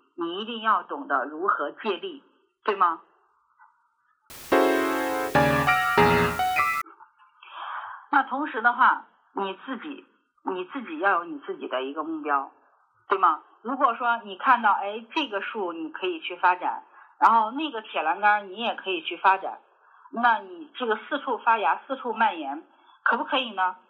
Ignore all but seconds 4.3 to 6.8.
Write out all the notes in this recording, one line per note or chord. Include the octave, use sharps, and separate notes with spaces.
C#4 E4 F#4 G#4 A4 C5
D#2 C#3 D5 G#5 D6 G#6
F#5 D6 E6 F6 A#6 D7
A#1 E2 G#4 A#5
F#5
D6 E6 B6 C7 D7 D#7